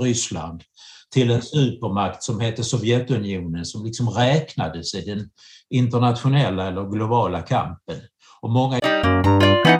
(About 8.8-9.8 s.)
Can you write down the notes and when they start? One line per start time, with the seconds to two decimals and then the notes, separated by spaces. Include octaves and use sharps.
8.82 G3 D#4 D5
9.03 F#2 A#3
9.24 G2 A#5
9.40 F4 D5
9.65 E3 B3 D#4 F#5